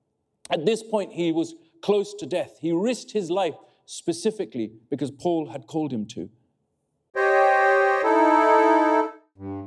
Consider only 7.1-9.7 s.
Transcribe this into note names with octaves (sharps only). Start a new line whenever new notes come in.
G4 C5 C#5 D#5 G5
D#4 E4 A4
G2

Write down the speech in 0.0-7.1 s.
At this point, he was close to death. He risked his life specifically because Paul had called him to.